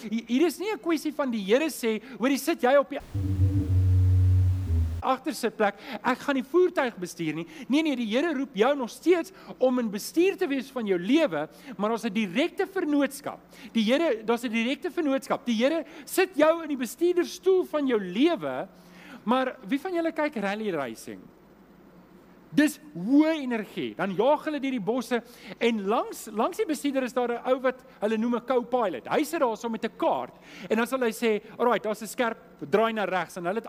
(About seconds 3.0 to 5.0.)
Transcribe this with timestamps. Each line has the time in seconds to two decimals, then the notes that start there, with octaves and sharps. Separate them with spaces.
3.14 G2
3.23 F#2
3.40 G2
3.57 F#2
4.66 E2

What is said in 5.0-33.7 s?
agtersitplek, ek gaan die voertuig bestuur nie. Nee nee, die Here roep jou nog steeds om in bestuur te wees van jou lewe, maar 'n direkte vennootskap. Die Here, daar's 'n direkte vennootskap. Die Here sit jou in die bestuurderstoel van jou lewe. Maar wie van julle kyk rally racing? Dis hoë energie. Dan jaag hulle deur die bosse en langs langs die bestuurder is daar 'n ou wat hulle noem 'n co-pilot. Hy sit daar so met 'n kaart en dan sal hy sê, "Alright, daar's 'n skerp draai na regs." En hulle het